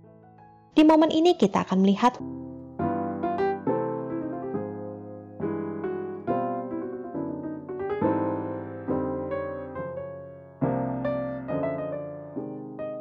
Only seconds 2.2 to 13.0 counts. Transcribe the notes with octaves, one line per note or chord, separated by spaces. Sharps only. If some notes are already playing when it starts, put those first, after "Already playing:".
Already playing: F2 C3 E3 E4
G2 E3 G3 B3 F4
F4
G4
C3 E3 A3 C4 A4
E4
D#4
F4
G4
G#2 F3 G#3 C4 G#4
G2 E3 G#3
F#4
B2 G3 C4 F4
E4
F#4
F#4
F4
F#2 D3 F#3 B3 D4 E4
D#4
D#4
F#4
G4
G#4
G#2 E3 G3 C4 D#4 A4
F2 D3 G3 C4 D#4
C#5
F#2 C#3 F3 C5
C#5
C2 C3 F3 A#3 D4
D5
F#2 D3 F3 D#5
E5
D#5
D5
C3 D#3 G#3
D#5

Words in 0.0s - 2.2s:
Di momen ini kita akan melihat